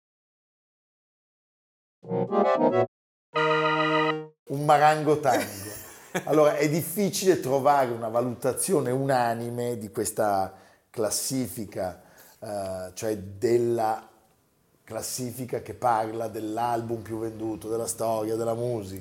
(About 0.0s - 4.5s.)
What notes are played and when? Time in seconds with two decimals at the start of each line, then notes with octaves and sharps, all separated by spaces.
2.05 B2 D#3 F3 F#3
2.30 G3 G#3 A#3 F4 G4 G#4
2.43 G4 C5 D5 E5 F#5 G#5
2.57 D#3 F3 A3 B3 C#4 D#4
2.71 A#2 B3 F#4 C#5 E5
3.36 D#3 A#4 D#5 B5